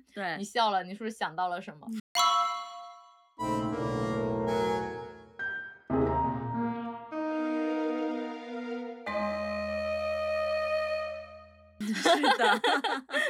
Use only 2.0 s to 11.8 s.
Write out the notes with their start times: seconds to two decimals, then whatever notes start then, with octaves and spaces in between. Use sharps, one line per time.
2.15 F5 B5 C#6 E6
3.39 A#1 C#3 A3 C4 D#4 B5
3.72 B1 E2 A2 D3 A#3
4.13 A#4
4.47 F#3 G#5
5.39 G6
5.90 D#2 C3 G#4
6.07 A#5
6.23 A#2
6.54 A#3
7.12 B3 D#4 A#4 F5
9.06 E2 G#3 D#5 C6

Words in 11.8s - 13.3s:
是的，